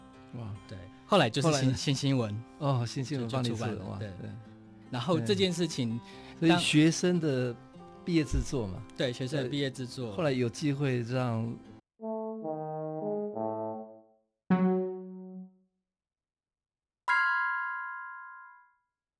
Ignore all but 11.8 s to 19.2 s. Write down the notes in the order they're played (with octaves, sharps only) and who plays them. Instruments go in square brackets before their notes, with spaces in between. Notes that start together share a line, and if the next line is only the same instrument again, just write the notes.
[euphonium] A3
D#3
G#3
A2
[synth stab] F#3
[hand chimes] B5 C6 F6 G#6 C7